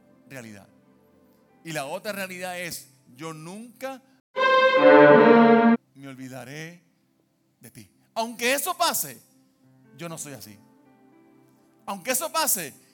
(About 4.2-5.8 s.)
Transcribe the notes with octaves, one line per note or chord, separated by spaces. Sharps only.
C5
D3
A#3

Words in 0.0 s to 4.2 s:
realidad. Y la otra realidad es, yo nunca